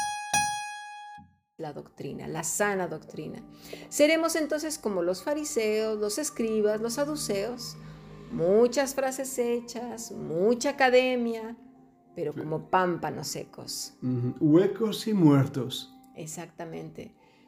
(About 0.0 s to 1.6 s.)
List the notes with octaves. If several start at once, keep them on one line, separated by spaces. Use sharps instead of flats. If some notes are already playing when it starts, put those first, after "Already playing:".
Already playing: G#5
G#5